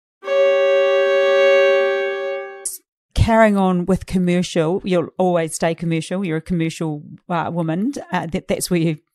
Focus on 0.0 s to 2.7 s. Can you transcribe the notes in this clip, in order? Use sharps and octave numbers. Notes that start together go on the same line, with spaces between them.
G4 C#5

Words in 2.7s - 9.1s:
Carrying on with commercial, you'll always stay commercial. You're a commercial uh, woman. Uh, that, that's where you,